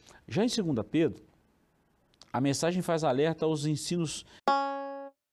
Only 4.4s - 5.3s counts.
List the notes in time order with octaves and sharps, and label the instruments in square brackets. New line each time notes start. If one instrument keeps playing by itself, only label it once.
[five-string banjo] C#4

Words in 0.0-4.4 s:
Já em 2 Pedro, a mensagem faz alerta aos ensinos